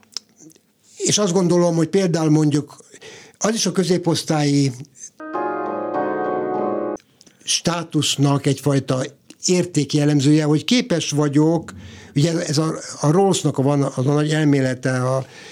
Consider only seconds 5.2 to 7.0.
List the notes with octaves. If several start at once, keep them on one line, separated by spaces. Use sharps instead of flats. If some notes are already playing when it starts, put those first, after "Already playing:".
Already playing: D#4 A#4
A#2 F#3 F4 G#4
A#2 F3 G#3
D3 F3 G#3 D#4 F#4
B2 F#3
A#2 F3 G#3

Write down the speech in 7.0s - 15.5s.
státusznak egyfajta értékjellemzője, hogy képes vagyok, ugye ez a, a Rawlsnak van az a nagy elmélete a,